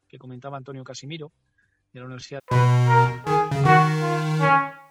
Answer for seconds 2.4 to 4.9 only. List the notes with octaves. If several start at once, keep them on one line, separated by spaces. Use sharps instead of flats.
B2 B4
A#4
D#3 G#4
C#3
D#3 F#4
F4
C#4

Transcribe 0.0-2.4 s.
que comentaba Antonio Casimiro, de la Universidad